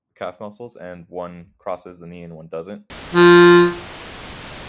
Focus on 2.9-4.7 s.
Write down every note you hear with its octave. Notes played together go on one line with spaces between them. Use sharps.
F3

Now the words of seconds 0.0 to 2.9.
calf muscles and one crosses the knee and one doesn't.